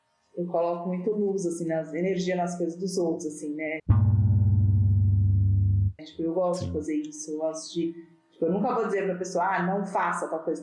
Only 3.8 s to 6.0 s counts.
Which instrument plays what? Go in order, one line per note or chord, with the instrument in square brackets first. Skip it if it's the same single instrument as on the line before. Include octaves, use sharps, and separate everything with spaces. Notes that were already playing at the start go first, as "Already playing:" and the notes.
[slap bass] D2 G2 A#2 A3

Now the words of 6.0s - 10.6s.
Tipo, eu gosto de fazer isso, eu gosto de... Tipo, eu nunca vou dizer pra pessoa, ah, não faça tal coisa.